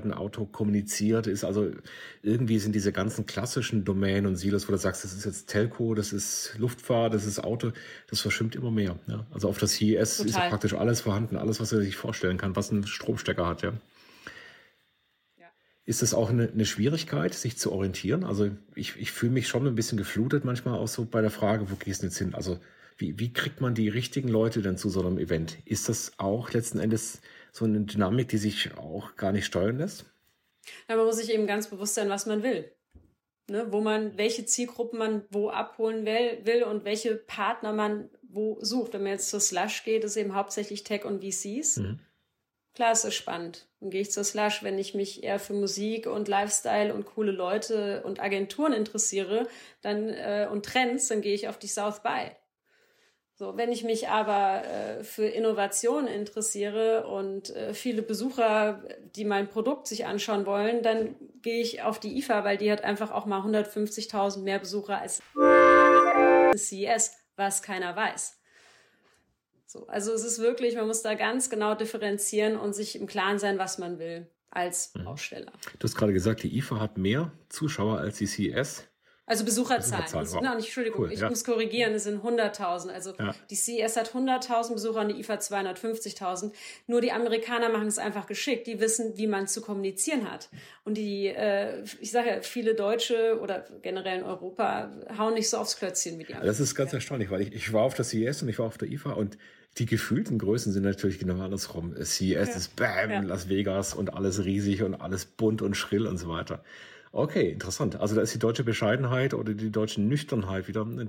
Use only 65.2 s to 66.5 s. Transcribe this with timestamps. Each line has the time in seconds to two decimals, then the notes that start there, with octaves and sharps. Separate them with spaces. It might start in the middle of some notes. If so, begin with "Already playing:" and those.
65.36 D4 F4 A4 C5 D6
66.02 F5
66.12 D4 F4 A4 C5 G5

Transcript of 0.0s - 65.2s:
Ein Auto kommuniziert, ist also irgendwie sind diese ganzen klassischen Domänen und Silos, wo du sagst, das ist jetzt Telco, das ist Luftfahrt, das ist Auto, das verschwimmt immer mehr. Ja? Also auf das CES Total. ist ja praktisch alles vorhanden, alles, was er sich vorstellen kann, was ein Stromstecker hat, ja. Ist das auch eine, eine Schwierigkeit, sich zu orientieren? Also ich, ich fühle mich schon ein bisschen geflutet manchmal auch so bei der Frage, wo gehst du jetzt hin? Also wie, wie kriegt man die richtigen Leute denn zu so einem Event? Ist das auch letzten Endes so eine Dynamik, die sich auch gar nicht steuern lässt? Ja, man muss sich eben ganz bewusst sein, was man will. Ne, wo man, welche Zielgruppen man wo abholen will, will und welche Partner man wo sucht. Wenn man jetzt zur Slush geht, ist eben hauptsächlich Tech und VCs. Mhm. Klar, es ist spannend. Dann gehe ich zur Slush, wenn ich mich eher für Musik und Lifestyle und coole Leute und Agenturen interessiere, dann äh, und Trends, dann gehe ich auf die South by. So, wenn ich mich aber äh, für Innovation interessiere und äh, viele Besucher, die mein Produkt sich anschauen wollen, dann gehe ich auf die IFA, weil die hat einfach auch mal 150.000 mehr Besucher als